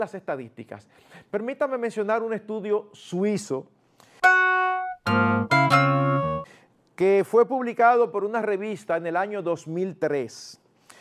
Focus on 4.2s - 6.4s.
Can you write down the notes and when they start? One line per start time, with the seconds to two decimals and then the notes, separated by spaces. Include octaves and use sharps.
4.24 F#4 F#5
5.07 G#2 F3 A#3 F6
5.51 C#3 E4 F5
5.70 C#3 C4 F4 C#5 E6
6.23 D#2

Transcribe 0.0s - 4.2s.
las estadísticas? Permítame mencionar un estudio suizo